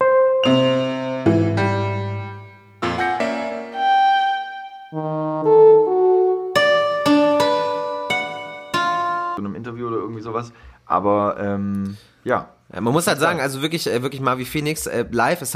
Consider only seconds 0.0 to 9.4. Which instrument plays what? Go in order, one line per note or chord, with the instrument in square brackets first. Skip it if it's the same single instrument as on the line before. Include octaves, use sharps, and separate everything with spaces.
[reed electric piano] C5
[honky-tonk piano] C3 F7
[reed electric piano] G#2 [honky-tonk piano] E3
[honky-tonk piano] G3
[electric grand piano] F2 A#2 F4 E6
F#5 G#5 E6 G6 A#6 C#7
A#3 C#4 D5 E5 B6
[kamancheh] G5
[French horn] D#3
A4
F#4
[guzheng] D5
D4
B4
F#5
F4